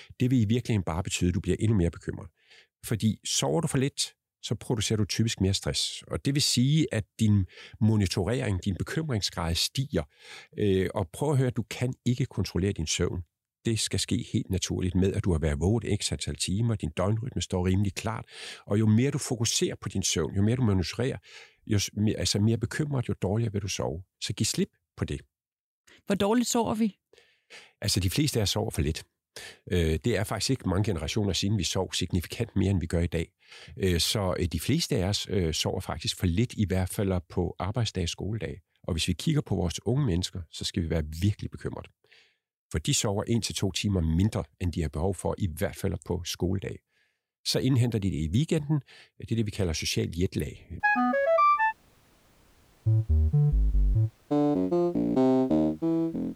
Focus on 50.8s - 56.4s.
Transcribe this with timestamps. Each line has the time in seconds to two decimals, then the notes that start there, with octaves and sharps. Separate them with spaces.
50.84 G#5
50.96 B3
51.13 C#5
51.27 E5
51.38 D6
51.59 A5
52.86 A2
53.09 D#2
53.33 D3
53.52 G#1
53.73 G1
53.95 A2
54.31 D3
54.55 F#2
54.71 F3
54.94 A#1
55.16 C3
55.50 D#2
55.82 E3
56.13 F1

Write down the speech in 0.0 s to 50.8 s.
Det vil i virkeligheden bare betyde, at du bliver endnu mere bekymret. Fordi sover du for lidt, så producerer du typisk mere stress. Og det vil sige, at din monitorering, din bekymringsgrad stiger. Øh, og prøv at høre, du kan ikke kontrollere din søvn. Det skal ske helt naturligt med, at du har været våget x antal timer, din døgnrytme står rimelig klart, og jo mere du fokuserer på din søvn, jo mere du monitorerer, jo mere, altså mere bekymret, jo dårligere vil du sove. Så giv slip på det. Hvor dårligt sover vi? Altså, de fleste af os sover for lidt. Øh, det er faktisk ikke mange generationer siden, vi sov signifikant mere, end vi gør i dag. Øh, så øh, de fleste af os øh, sover faktisk for lidt, i hvert fald på arbejdsdag og skoledag. Og hvis vi kigger på vores unge mennesker, så skal vi være virkelig bekymret. For de sover en til to timer mindre, end de har behov for, i hvert fald på skoledag. Så indhenter de det i weekenden. Det er det, vi kalder social jetlag.